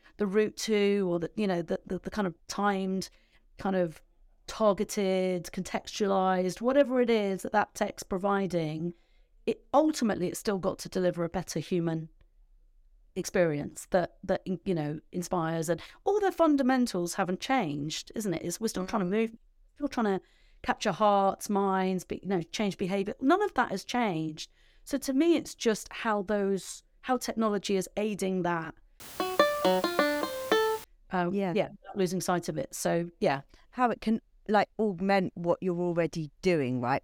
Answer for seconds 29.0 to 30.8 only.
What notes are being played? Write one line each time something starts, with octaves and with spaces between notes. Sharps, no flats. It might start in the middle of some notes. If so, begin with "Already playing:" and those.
F#4
D5
F#3
F4
D4
C5
A4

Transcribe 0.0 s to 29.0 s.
the route to, or the you know the the, the kind of timed, kind of targeted, contextualized, whatever it is that that tech's providing, it ultimately it's still got to deliver a better human experience that that you know inspires and all the fundamentals haven't changed isn't it? Is we're still trying to move still trying to capture hearts minds but you know change behavior. None of that has changed. So to me it's just how those how technology is aiding that